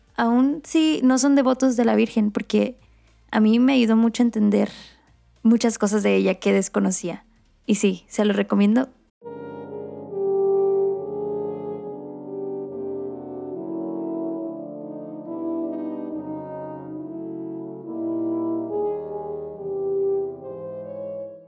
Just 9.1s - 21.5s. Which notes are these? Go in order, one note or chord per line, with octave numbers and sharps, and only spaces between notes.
G2 D3 F3 G#3 C#4 A#4
G#4
C#3 F#3 A3 G4
F#2 D3 F3 A3 D4 G#4
C#3 F#3 B3 D4
G4
F2 C3 F3 A#3 D4 G4
F#4
D3 F#3 A#3 C#4 E4
D3 F3 A3 D4
D#4
B2 G3 B3 D4 E4
D#4
F2 C#3 F#3 D#4
C#3 F#3 A3 E4
A#2 G3 A#3 D#4 E4
D#2 D#3 G3 G#4
G#4
E2 C3 E3 G4
G#2 E3 G#3 C5
C#5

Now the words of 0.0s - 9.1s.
aún si no son devotos de la Virgen, porque a mí me ayudó mucho a entender muchas cosas de ella que desconocía. Y sí, se lo recomiendo.